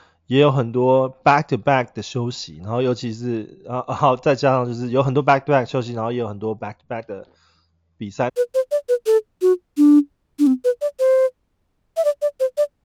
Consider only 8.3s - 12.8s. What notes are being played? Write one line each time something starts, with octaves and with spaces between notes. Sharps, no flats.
B4
C5
D5
B4
A4
F#4
D4
D4
C4
B4
D5
C5
E5
D5
D5
C5
D5